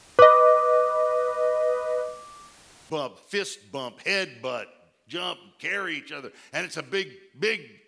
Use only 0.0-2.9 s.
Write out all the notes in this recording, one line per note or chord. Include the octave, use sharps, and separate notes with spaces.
B4 D#5 D6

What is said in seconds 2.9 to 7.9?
bump, fist bump, head butt, jump, and carry each other. And it's a big, big